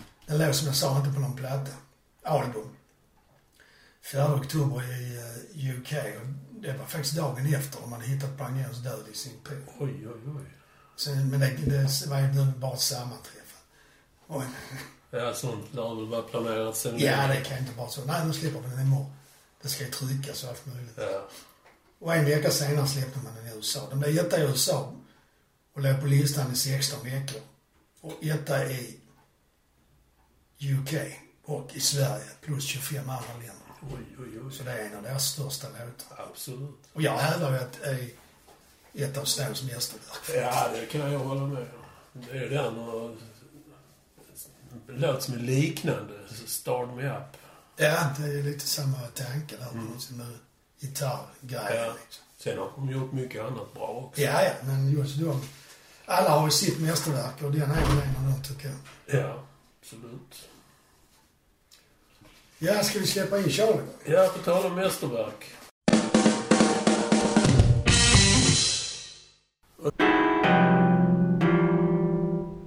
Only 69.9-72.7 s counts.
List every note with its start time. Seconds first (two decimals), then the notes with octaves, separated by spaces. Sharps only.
70.00 D#4 E4 F#4 G#4 A4
70.43 C2 F3 F#3 G4 B4 D#5
71.41 E3 F3 G3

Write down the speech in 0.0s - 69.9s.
Den låg som jag sa inte på någon platta. Album. 4 oktober i eh, UK. Och det var faktiskt dagen efter de hade hittat Bangeros död i sin pool. Oj, oj, oj. Sen, men det, det var ju bara ett sammanträffande. Ja, sånt lär väl vara planerat sen ja, det kan inte vara så. Nej, nu släpper vi den imorgon. Det ska ju tryckas och allt möjligt. Ja. Och en vecka senare släppte man den i USA. Den blev etta i USA och låg på listan i 16 veckor. Och etta i UK och i Sverige plus 25 andra länder. Oj, oj, oj. Så det är en av deras största låtar. Absolut. Och jag hävdar ju att det är ett av Stones mästerverk. Ja, det kan jag hålla med om. Det är den och... En låt som är liknande. Start Me Up. Ja, det är lite samma tanke där på sin mm. gitarrgrejer. Ja. Liksom. Sen har de gjort mycket annat bra också. Ja, ja, men just de... Alla har ju sitt mästerverk och den är väl en av dem tycker jag. Ja, absolut. Ja, ska vi släppa in Charlie? Ja, på tal om mästerverk. Och